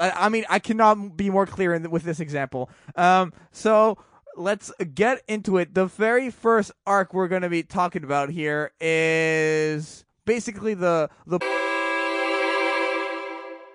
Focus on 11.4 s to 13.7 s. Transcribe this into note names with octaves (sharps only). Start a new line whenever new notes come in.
E4 G4 C5 C#5